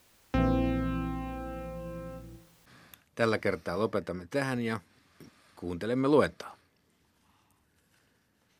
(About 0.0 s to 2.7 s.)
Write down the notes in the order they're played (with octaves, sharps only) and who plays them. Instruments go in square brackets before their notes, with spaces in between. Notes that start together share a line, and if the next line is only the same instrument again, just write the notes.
[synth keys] A#1 E3 [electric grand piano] C4